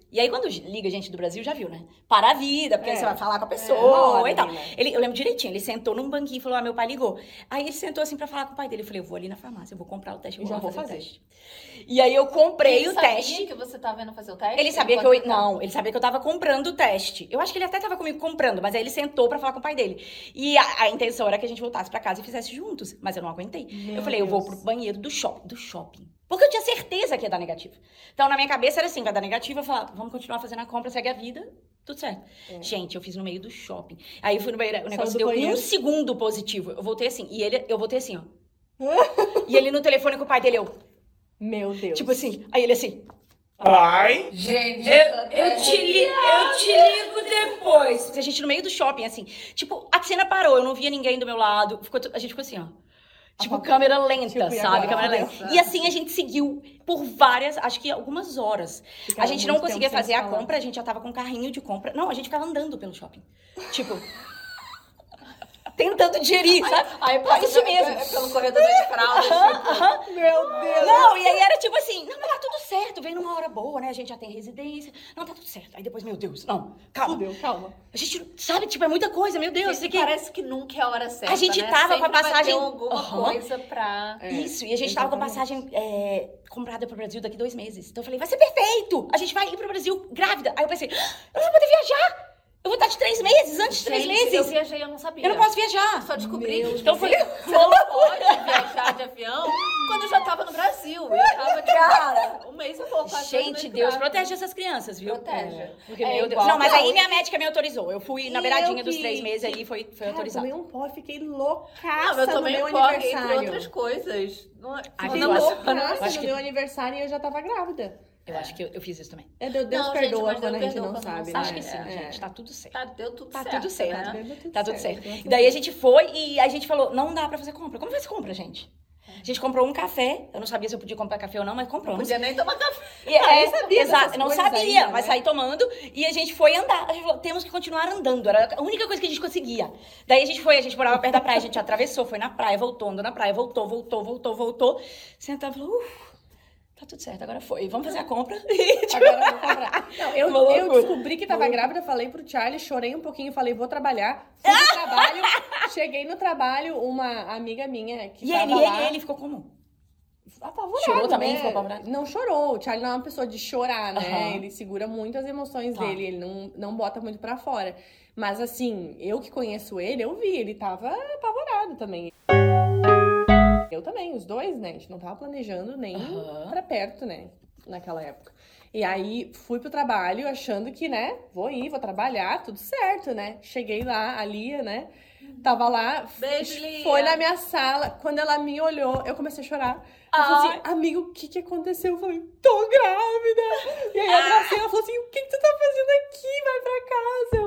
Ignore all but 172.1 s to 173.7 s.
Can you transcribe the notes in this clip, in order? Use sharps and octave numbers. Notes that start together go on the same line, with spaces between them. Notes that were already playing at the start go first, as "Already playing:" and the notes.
G#2 G4 C#5 F#5
G#3 G#4
A1 G#3 G#4 E5 F#5